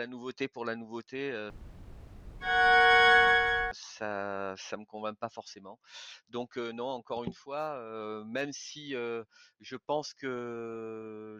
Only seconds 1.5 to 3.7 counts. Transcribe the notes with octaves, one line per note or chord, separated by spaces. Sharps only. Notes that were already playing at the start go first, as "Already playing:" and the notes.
A#4 F#5 C#6 G#6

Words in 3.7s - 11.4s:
ça, ça me convainc pas forcément. Donc non, encore une fois, même si je pense que